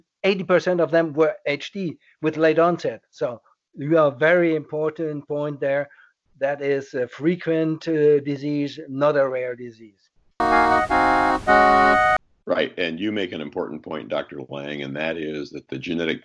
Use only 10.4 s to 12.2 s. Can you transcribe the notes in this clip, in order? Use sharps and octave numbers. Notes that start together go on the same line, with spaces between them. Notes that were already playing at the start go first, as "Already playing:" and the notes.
Already playing: A#3 D#4 F#4
F5 G#5
D#5 F#5
C4 D#4 F#4 F5 G#5
G#3 C#4 F#4 D#5 F#5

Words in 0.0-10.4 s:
80% of them were hd with late onset. So you are a very important point there. That is a frequent uh, disease not a rare disease.